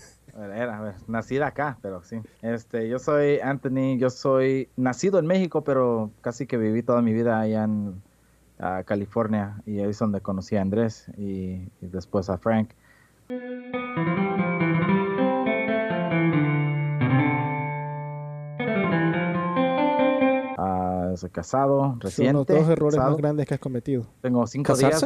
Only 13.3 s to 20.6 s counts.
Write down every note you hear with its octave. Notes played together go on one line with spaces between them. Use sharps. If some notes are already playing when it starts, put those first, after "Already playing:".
Already playing: B3
B3
E3
F3
G3
F3
E3
E3
F3
G3
C4
A3
A3
F3
E3
D3
B2
C3
D3
B3
A3
G3
F3
E3
F3
F3
C4
D4
C4
C4